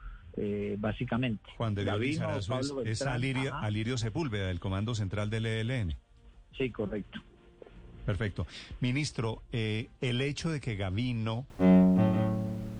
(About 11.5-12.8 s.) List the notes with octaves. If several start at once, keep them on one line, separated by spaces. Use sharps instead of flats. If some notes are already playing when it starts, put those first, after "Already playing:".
F#2
A2